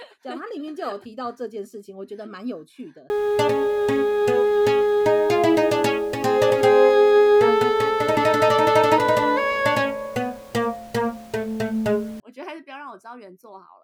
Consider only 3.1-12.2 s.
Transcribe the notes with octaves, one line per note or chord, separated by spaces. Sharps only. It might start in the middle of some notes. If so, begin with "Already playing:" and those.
Already playing: G#4
D4
C#4
C#4
B3
C#4
D#4
F4
E4
D#4
D4
C#4
C#4
C4 G#4
D4
C#4
C4 G#4
A#3 A4
B3
C#4
D4
D#4
D4
D#4 A4
D4
D#4
D4
D#4
D4
D#4
D4
D#4
D4 B4
D#4
D4
C#5
D4
C#4
B3
A#3
A#3
A3
A3
G#3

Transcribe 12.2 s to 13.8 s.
我觉得还是不要让我知道原作好了。